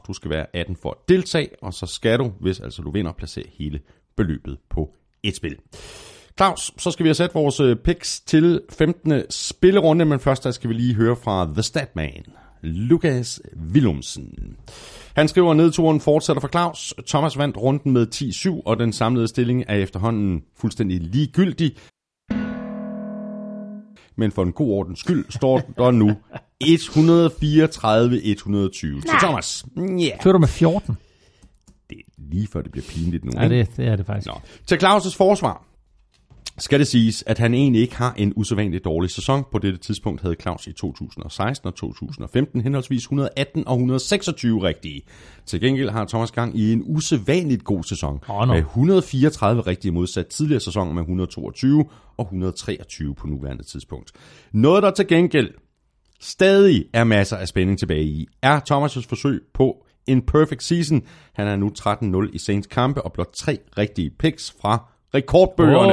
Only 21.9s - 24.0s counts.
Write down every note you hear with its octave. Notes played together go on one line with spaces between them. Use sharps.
G#3 B3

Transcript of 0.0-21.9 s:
Du skal være 18 for at deltage, og så skal du, hvis altså du vinder, placere hele beløbet på et spil. Claus, så skal vi have sat vores øh, picks til 15. spillerunde, men først der skal vi lige høre fra The Statman, Lukas Willumsen. Han skriver, at nedturen fortsætter for Claus. Thomas vandt runden med 10-7, og den samlede stilling er efterhånden fuldstændig ligegyldig,